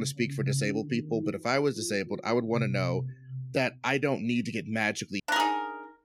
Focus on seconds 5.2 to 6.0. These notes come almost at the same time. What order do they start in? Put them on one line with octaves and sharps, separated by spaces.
D4 A#4 G#4 D#4